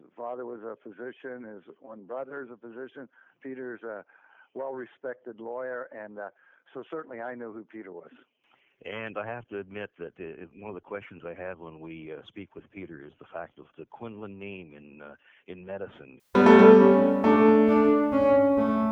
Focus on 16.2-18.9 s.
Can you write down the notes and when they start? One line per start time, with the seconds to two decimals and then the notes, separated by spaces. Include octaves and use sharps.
16.35 G3 B3
16.46 A3
16.59 G3
16.79 C#4
17.24 A3 D4
17.68 D4
18.12 C#4
18.57 A3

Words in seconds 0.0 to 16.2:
father was a physician. His one brother is a physician. Peter's a well-respected lawyer, and uh, so certainly I knew who Peter was. And I have to admit that uh, one of the questions I have when we uh, speak with Peter is the fact of the Quinlan name in uh, in medicine